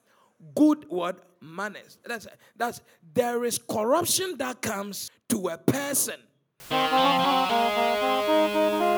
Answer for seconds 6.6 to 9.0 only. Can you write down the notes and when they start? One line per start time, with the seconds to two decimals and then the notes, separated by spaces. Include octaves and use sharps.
6.71 D#3 C4
6.91 C4
6.97 F3
7.04 C#4
7.11 C4
7.19 F3
7.24 F#3 C#4
7.30 C4
7.49 G#3 A#3
7.76 A#3
8.01 C4
8.28 D#4
8.54 D#4
8.72 D#4
8.80 F4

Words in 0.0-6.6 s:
good word manners. That's, that's there is corruption that comes to a person,